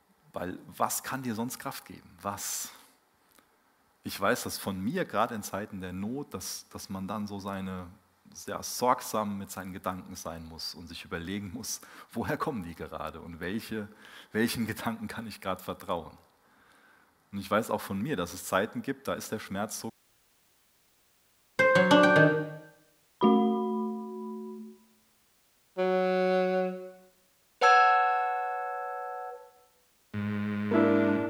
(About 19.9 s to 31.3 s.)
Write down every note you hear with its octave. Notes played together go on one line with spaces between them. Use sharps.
C5
F#3
D4
G5
D#3
A3 F#4 B5
F#3
B4 C#5 F#5 A5 E6 G#6
G#2
A#3 D4 E4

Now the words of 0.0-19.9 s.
weil was kann dir sonst Kraft geben? Was? Ich weiß das von mir, gerade in Zeiten der Not, dass, dass man dann so seine, sehr sorgsam mit seinen Gedanken sein muss und sich überlegen muss, woher kommen die gerade und welche, welchen Gedanken kann ich gerade vertrauen. Und ich weiß auch von mir, dass es Zeiten gibt, da ist der Schmerz so